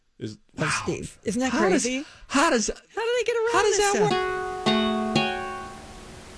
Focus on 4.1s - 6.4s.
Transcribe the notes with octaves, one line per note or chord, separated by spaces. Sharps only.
F#4 G#4
A3 F#4 G#4 F#5
F#4 C#5 G5 G#5